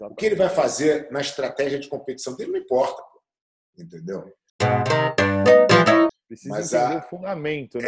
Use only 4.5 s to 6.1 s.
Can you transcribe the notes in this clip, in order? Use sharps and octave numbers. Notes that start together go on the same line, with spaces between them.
G#2 B2
C3 D#3
G2 D4
B3 D#4
E3 F3 G3
D#4 E4 C#5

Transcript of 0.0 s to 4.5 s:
O que ele vai fazer na estratégia de competição dele não importa, entendeu?